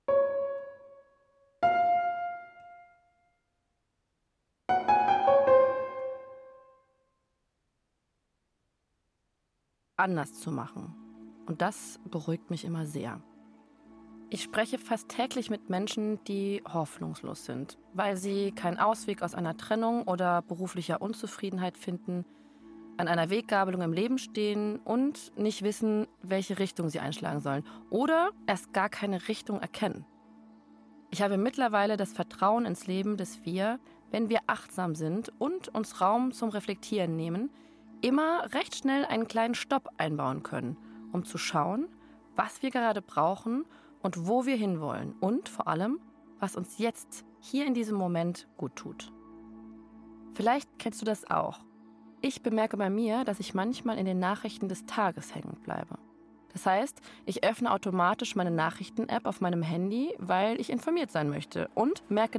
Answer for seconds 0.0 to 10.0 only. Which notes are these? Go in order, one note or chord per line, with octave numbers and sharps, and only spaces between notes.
C#5
F5
F#5
G#5
G5
C#5
C5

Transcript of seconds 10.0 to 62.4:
anders zu machen. Und das beruhigt mich immer sehr. Ich spreche fast täglich mit Menschen, die hoffnungslos sind, weil sie keinen Ausweg aus einer Trennung oder beruflicher Unzufriedenheit finden, an einer Weggabelung im Leben stehen und nicht wissen, welche Richtung sie einschlagen sollen oder erst gar keine Richtung erkennen. Ich habe mittlerweile das Vertrauen ins Leben, dass wir, wenn wir achtsam sind und uns Raum zum Reflektieren nehmen, immer recht schnell einen kleinen Stopp einbauen können, um zu schauen, was wir gerade brauchen und wo wir hinwollen und vor allem, was uns jetzt hier in diesem Moment gut tut. Vielleicht kennst du das auch ich bemerke bei mir, dass ich manchmal in den Nachrichten des Tages hängen bleibe. Das heißt, ich öffne automatisch meine Nachrichten-App auf meinem Handy, weil ich informiert sein möchte und merke